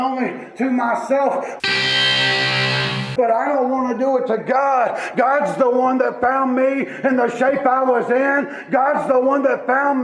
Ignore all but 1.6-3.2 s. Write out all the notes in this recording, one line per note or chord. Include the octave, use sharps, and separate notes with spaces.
C2 G4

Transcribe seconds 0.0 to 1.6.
only to myself,